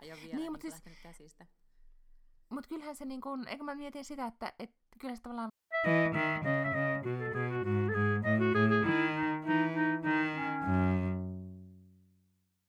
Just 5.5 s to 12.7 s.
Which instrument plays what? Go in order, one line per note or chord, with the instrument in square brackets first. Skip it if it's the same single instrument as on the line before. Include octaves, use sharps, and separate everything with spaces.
[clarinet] E5
[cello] E3 [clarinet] D#5
[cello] D#3 [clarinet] E5
[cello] C#3 [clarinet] D#5
[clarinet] E5
[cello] C#3 [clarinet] D#5
[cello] B2 [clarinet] F#4
[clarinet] A4
[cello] B2 [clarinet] G#4
[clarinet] F#4
[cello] G#2 [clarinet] F#4
[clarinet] A4
[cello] G#2 [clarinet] G#4
[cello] A2 [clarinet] D#5
[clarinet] F#4
[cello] A2 [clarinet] G#4
[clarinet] G#4
[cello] D#3 [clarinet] E4
[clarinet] D#4
[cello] E3 [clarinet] D#4
[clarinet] D#4
[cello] D#3 [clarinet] D#4
[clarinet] C#4
[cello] F#2